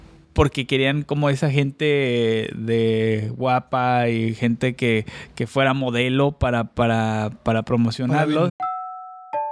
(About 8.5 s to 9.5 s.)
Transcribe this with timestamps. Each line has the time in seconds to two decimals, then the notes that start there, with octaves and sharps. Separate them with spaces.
8.60 F#5 E6
9.33 D5 A5